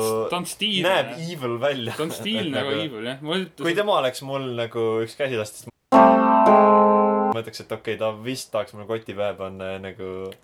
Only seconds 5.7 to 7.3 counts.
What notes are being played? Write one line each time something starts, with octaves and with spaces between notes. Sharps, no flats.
G3 A3 C4
G#3 A4 G5